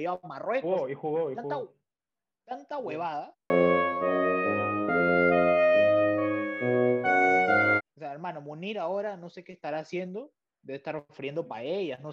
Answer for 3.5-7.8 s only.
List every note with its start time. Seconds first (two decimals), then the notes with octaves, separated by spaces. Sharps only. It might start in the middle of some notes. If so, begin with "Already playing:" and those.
Already playing: F2 C#5
4.01 F#2 D#5
4.44 G#2
4.88 F2 F5
5.31 D#5
5.74 G#2
6.18 C#5
6.61 B2
7.04 F#2 F#5
7.48 G#2 F5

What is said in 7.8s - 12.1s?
O sea, hermano, Munir ahora no sé qué estará haciendo, debe estar ofriendo paellas, no